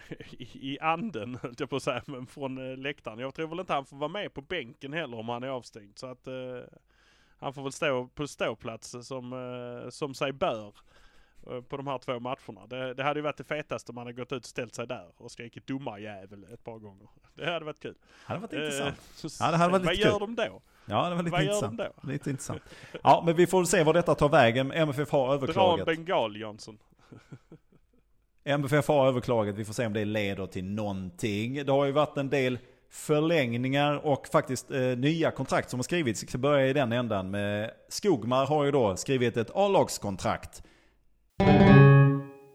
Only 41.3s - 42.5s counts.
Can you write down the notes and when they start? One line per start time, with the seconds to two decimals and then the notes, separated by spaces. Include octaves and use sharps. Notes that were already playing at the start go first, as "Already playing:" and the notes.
41.40 G3
41.47 D3
41.53 G#2
41.60 G3
41.67 C#3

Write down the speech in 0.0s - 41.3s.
i, i anden höll jag på att säga, men från eh, läktaren. Jag tror väl inte han får vara med på bänken heller om han är avstängd. Så att han får väl stå på ståplats som, som sig bör på de här två matcherna. Det, det hade ju varit det fetaste om han hade gått ut och ställt sig där och skrikit domarjävel ett par gånger. Det hade varit kul. Det hade varit Eh, intressant. Ja, det hade varit Vad lite gör kul. de då? Ja, det var lite vad gör intressant. de då? Lite intressant. Ja, men vi får se vad detta tar vägen. MFF har Dra en överklagat. bengal Jansson. MFF har överklagat, vi får se om det leder till någonting. Det har ju varit en del förlängningar och faktiskt eh, nya kontrakt som har skrivits. Jag ska börja i den ändan. Med Skogmar har ju då skrivit ett A-lagskontrakt